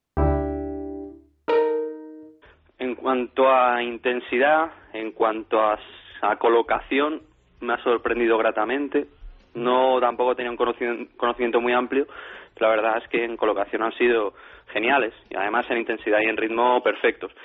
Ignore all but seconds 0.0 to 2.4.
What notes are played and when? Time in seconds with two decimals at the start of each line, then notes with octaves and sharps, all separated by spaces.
0.17 D2 D4 E4 G4
1.48 D#4 A4 A#4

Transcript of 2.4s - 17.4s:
En cuanto a intensidad, en cuanto a, colocación, me ha sorprendido gratamente. No tampoco tenía un conocimiento, muy amplio. la verdad es que en colocación han sido geniales y además en intensidad y en ritmo perfectos.